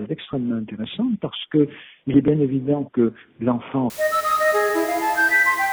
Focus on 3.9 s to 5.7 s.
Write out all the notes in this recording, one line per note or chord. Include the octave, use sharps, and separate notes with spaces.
D#5
E6
D#6
D#5
G#4
E4
F5
A5
G6
B6
C6
G5